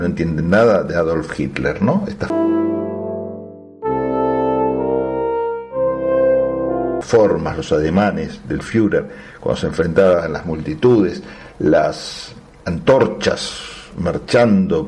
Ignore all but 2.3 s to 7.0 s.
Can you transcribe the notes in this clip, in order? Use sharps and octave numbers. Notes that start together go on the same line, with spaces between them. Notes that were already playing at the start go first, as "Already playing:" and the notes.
Already playing: G2 F3 A3 E4
C2 C3 G3 A4
A#4
C2 C3 E3 C5
F4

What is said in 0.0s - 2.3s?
no entienden nada de Adolf Hitler, ¿no? Estas